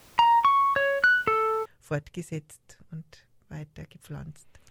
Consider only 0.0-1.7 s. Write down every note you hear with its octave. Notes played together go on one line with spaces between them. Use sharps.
A#5
C#6
C#5
F#6
A4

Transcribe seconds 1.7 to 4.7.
fortgesetzt und weiter gepflanzt.